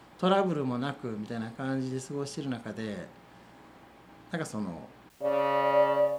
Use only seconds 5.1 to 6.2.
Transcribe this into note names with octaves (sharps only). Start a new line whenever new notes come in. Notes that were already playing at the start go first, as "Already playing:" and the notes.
C#3 D5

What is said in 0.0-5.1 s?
トラブルもなくみたいな感じで過ごしてる中でなんかその